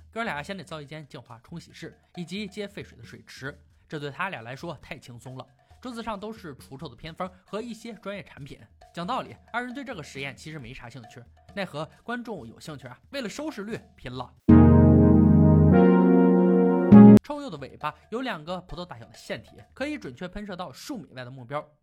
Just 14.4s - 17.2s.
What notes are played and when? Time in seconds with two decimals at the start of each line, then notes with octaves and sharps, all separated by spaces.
14.48 F2 C3 D#3 G#3 A#3 D#4
15.70 F#3 C4 F4 A#4
16.91 A#2 F#3 G#3 C#4 G#4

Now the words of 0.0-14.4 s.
哥俩先得造一间净化冲洗室以及接废水的水池，这对他俩来说太轻松了。桌子上都是除臭的偏方和一些专业产品。讲道理，二人对这个实验其实没啥兴趣，奈何观众有兴趣啊！为了收视率拼了。